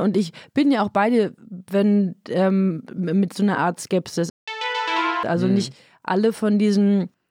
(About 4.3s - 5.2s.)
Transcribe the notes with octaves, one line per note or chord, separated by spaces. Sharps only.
A4
B4
A4
E4
F4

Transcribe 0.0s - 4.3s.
Und ich bin ja auch beide, wenn ähm, mit so einer Art Skepsis.